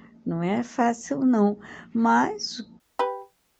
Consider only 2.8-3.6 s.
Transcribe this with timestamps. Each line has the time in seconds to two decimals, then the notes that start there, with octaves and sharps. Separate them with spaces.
2.99 G4 B4